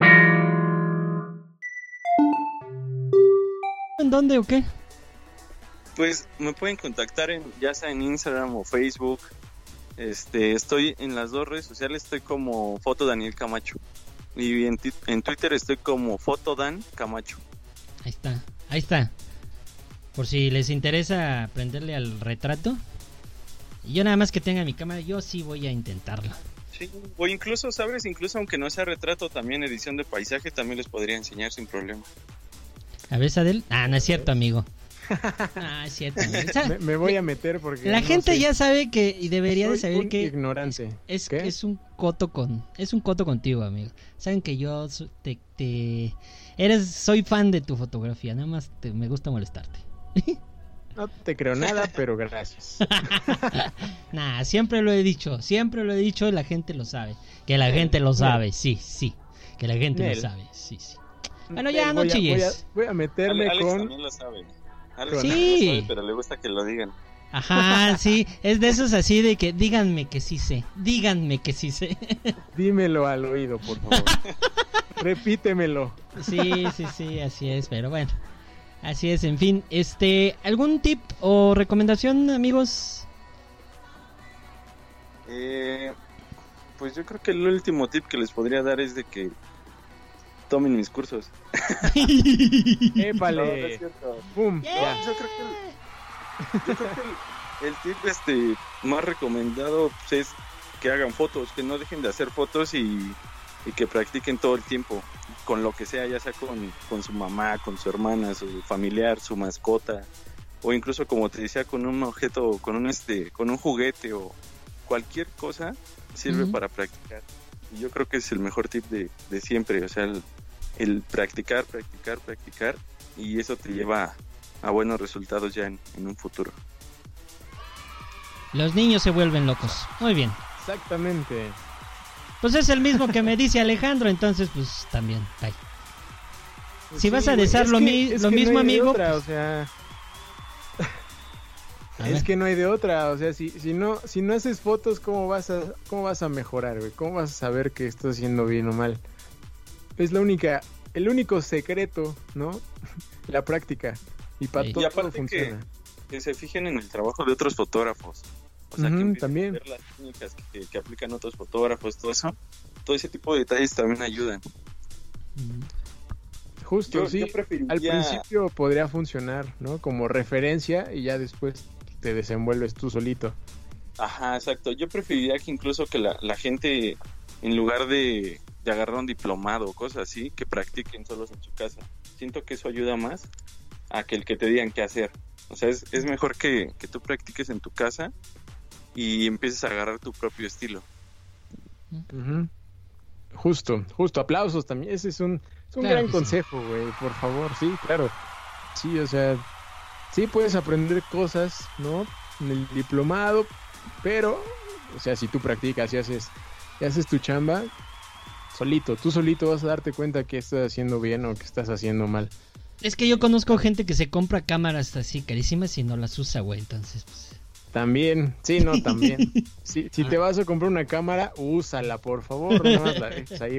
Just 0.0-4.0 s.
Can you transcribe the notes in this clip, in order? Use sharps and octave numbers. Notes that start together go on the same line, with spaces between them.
E3 F#3 G#3 F4 D5
B6
F5
D4
A5
C3
G4
G5